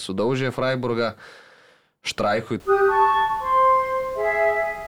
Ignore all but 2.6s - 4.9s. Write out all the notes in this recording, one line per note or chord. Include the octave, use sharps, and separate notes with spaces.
G4 D#6 F#6
A5 C#6
C5 C6
G#4 E5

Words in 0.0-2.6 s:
sudaužė Freiburgą. Štraikui